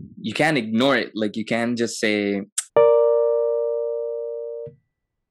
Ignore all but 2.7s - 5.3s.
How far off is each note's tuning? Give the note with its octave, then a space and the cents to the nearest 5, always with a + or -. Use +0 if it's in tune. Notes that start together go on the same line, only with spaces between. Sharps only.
A#4 +0 D5 +0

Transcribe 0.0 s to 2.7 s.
you can't ignore it like you can't just say